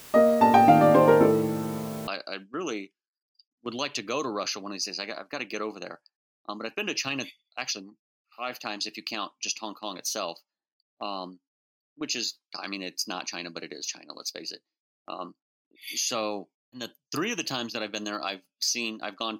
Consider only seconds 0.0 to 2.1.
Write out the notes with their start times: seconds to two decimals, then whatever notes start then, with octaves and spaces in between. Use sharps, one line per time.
0.14 A#3 D#5
0.41 A#3 A5
0.54 G5
0.68 D#3 F5
0.81 D5
0.94 D#3 C5
1.08 A#4
1.20 A2 A4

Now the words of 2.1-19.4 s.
I, I really would like to go to Russia one of these days. I have got to get over there. Um, but I've been to China actually five times if you count just Hong Kong itself, um, which is, I mean, it's not China, but it is China. Let's face it. Um, so, in the three of the times that I've been there, I've seen, I've gone